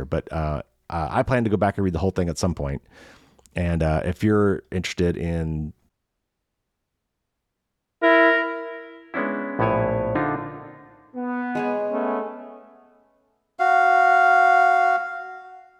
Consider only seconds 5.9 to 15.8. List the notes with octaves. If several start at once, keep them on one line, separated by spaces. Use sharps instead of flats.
E4 A#4
G#3 B3 C#4 D4 E4
A#1 A2 B3 E4 C#5 G#5
D3 D4 D#4 F4
B3
G#3 G#4 C#5
A3 B3 C#4
F#4 F5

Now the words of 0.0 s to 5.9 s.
But uh, uh, I plan to go back and read the whole thing at some point. And uh, if you're interested in